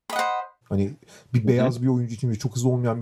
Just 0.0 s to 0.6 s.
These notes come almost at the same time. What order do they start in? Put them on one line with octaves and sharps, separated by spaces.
B5 D#5 F#5 C5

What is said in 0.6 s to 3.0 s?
Hani bir beyaz bir oyuncu için ve çok hızlı olmayan bir